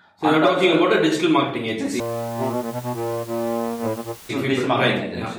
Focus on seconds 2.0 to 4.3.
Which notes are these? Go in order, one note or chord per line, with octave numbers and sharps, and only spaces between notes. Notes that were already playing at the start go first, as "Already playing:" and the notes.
Already playing: A#2
C3
B2
A#2
B2
B2
A#2
A#2
A2
A#2
A#2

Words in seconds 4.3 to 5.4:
You digital marketing right. agency.